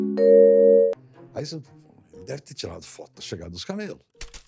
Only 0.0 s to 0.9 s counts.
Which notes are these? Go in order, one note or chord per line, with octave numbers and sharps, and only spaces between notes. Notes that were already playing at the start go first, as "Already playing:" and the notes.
Already playing: G#3 C#4 F#4
A#4 C#5